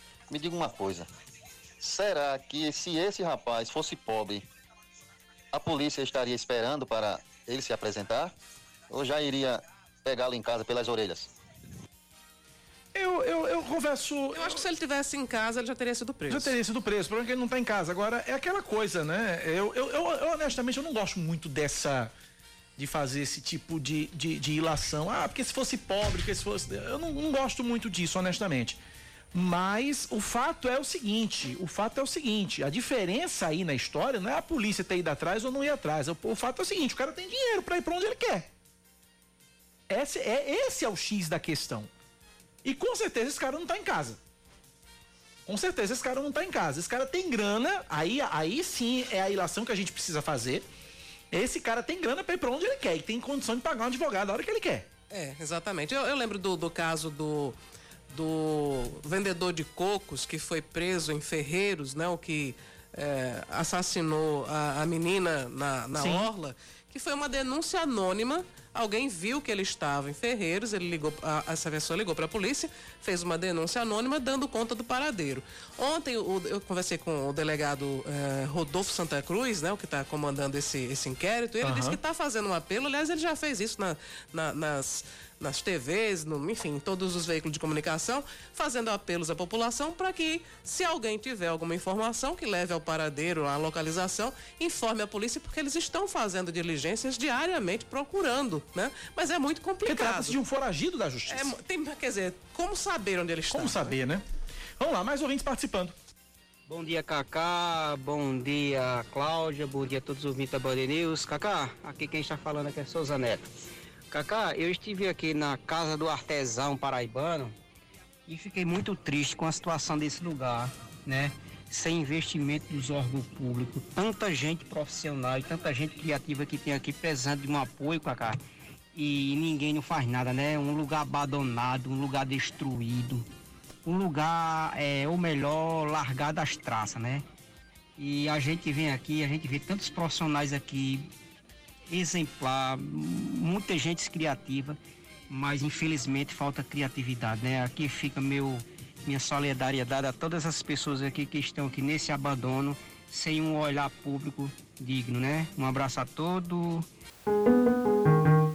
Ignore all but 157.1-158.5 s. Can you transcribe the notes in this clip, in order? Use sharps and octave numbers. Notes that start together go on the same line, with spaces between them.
G#3
B3
B3
G#3
D#3
D#3